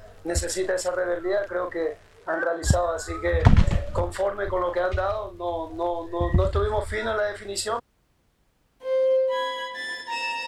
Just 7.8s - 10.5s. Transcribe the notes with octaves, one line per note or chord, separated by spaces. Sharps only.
C5
B5 G#6
A6
A#5 E7